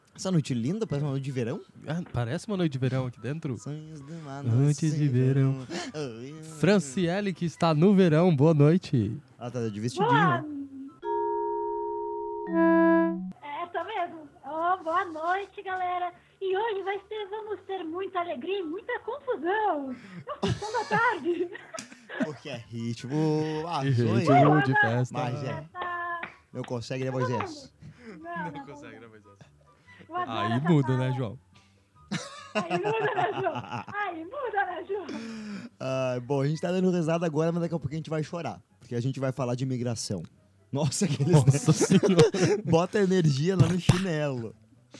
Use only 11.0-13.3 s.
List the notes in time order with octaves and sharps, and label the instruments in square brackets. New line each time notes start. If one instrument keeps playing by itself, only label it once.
[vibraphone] F4 G#4 A#5
[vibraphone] F#3 [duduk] E4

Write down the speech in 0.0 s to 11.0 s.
Essa noite linda, parece uma noite de verão. Ah, parece uma noite de verão aqui dentro. Sonhos de uma Noite de verão. Franciele, que está no verão, boa noite. Ah, tá de vestidinho. Boa, né?